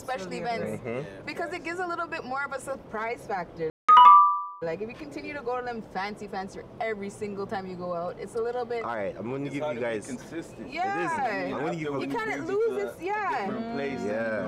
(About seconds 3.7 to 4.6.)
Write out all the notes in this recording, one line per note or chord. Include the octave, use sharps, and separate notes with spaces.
D#6
B5
D6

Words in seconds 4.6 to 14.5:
Like if you continue to go to them fancy, fancy every single time you go out, it's a little bit. all right, I'm gonna It's give you guys. consistent. Yeah. I'm gonna give you- when You kinda lose to this- a yeah. different place, Yeah.